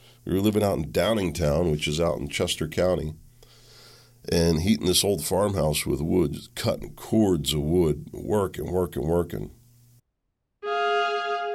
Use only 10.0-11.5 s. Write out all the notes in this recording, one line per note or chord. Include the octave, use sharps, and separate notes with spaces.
G#4 F5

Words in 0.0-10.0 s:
we were living out in Downingtown, which is out in Chester County, and heating this old farmhouse with wood, just cutting cords of wood, working, working, working.